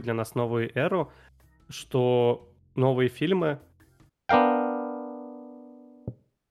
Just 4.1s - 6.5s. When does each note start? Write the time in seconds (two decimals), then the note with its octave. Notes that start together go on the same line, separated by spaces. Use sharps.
4.29 B3 D4 A#4 F5 G5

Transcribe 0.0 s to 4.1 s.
для нас новую эру, что новые фильмы